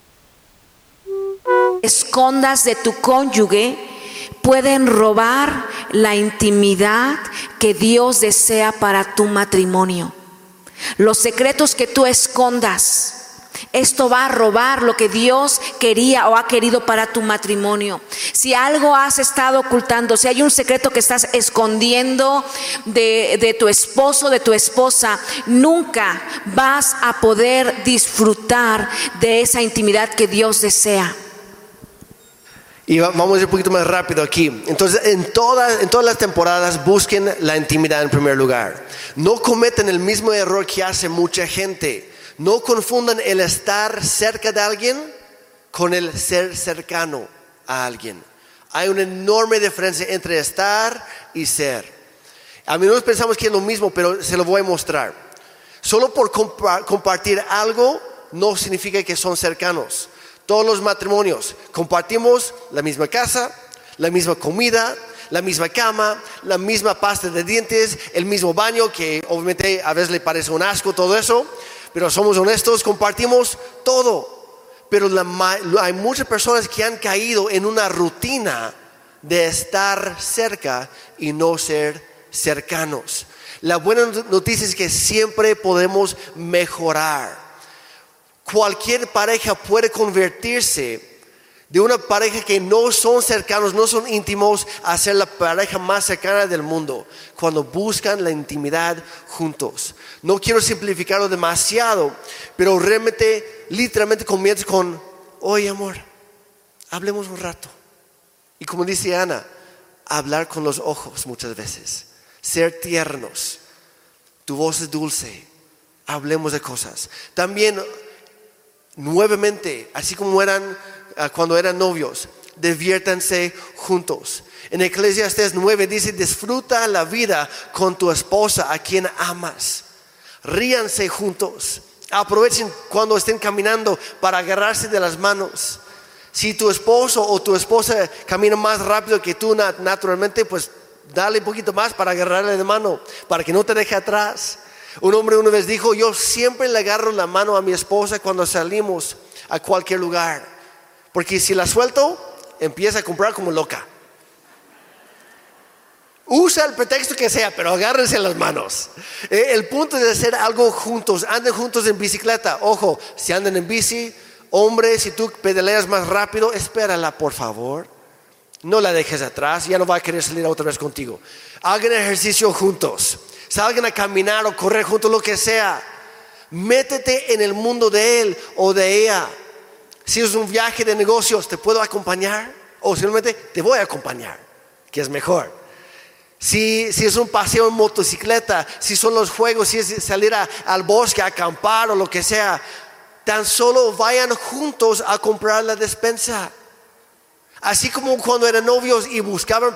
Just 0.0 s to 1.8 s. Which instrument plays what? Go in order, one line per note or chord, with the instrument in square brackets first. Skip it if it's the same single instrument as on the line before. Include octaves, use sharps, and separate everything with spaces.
[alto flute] G4
[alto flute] F#4 [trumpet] B4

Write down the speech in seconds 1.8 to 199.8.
escondas de tu cónyuge pueden robar la intimidad que Dios desea para tu matrimonio. Los secretos que tú escondas esto va a robar lo que Dios quería o ha querido para tu matrimonio. Si algo has estado ocultando, si hay un secreto que estás escondiendo de, tu esposo, de tu esposa, nunca vas a poder disfrutar de esa intimidad que Dios desea. Y vamos a ir un poquito más rápido aquí. Entonces, en todas, en todas las temporadas busquen la intimidad en primer lugar. No cometen el mismo error que hace mucha gente no confundan el estar cerca de alguien con el ser cercano a alguien. Hay una enorme diferencia entre estar y ser. A menudo pensamos que es lo mismo, pero se lo voy a mostrar. Solo por compartir algo no significa que son cercanos. Todos los matrimonios compartimos la misma casa, la misma comida, la misma cama, la misma pasta de dientes, el mismo baño, que obviamente a veces le parece un asco todo eso, pero somos honestos, compartimos todo. Pero hay muchas personas que han caído en una rutina de estar cerca y no ser cercanos. La buena noticia es que siempre podemos mejorar. Cualquier pareja puede convertirse de una pareja que no son cercanos, no son íntimos, a ser la pareja más cercana del mundo, cuando buscan la intimidad juntos. No quiero simplificarlo demasiado, pero realmente, literalmente comienza con, oye amor, hablemos un rato. Y como dice Ana, hablar con los ojos muchas veces, ser tiernos, tu voz es dulce, hablemos de cosas. También, nuevamente, así como eran cuando eran novios, diviértanse juntos. En Eclesiastes 9 dice, disfruta la vida con tu esposa a quien amas. Ríanse juntos. Aprovechen cuando estén caminando para agarrarse de las manos. Si tu esposo o tu esposa camina más rápido que tú naturalmente, pues dale un poquito más para agarrarle de mano, para que no te deje atrás. Un hombre una vez dijo, yo siempre le agarro la mano a mi esposa cuando salimos a cualquier lugar, porque si la suelto, empieza a comprar como loca. Usa el pretexto que sea, pero agárrense las manos. Eh, el punto es hacer algo juntos. Anden juntos en bicicleta. Ojo, si andan en bici, hombre, si tú pedaleas más rápido, espérala, por favor. No la dejes atrás, ya no va a querer salir otra vez contigo. Hagan ejercicio juntos. Salgan a caminar o correr juntos, lo que sea. Métete en el mundo de él o de ella. Si es un viaje de negocios, ¿te puedo acompañar? O simplemente te voy a acompañar, que es mejor. Si, es un paseo en motocicleta, si son los juegos, si es salir al bosque a acampar o lo que sea, tan solo vayan juntos a comprar la despensa. Así como cuando eran novios y buscaban